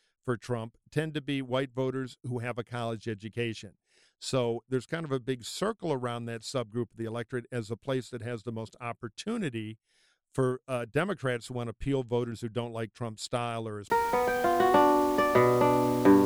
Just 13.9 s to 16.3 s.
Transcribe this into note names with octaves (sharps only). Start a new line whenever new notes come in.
A#4
B3
G5
F4
F#4
D4
D5
B2
D4
G2